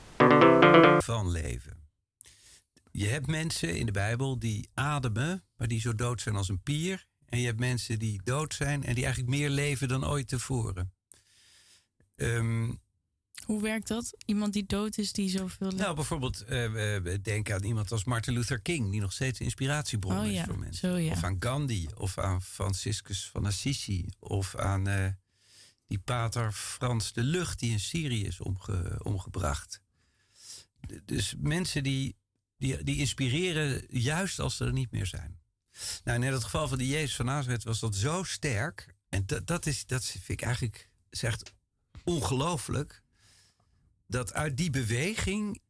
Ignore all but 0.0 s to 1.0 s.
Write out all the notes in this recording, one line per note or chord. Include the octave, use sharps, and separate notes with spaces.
B2 D3
D3
C3 E3
D3 F3
E3
D3 F3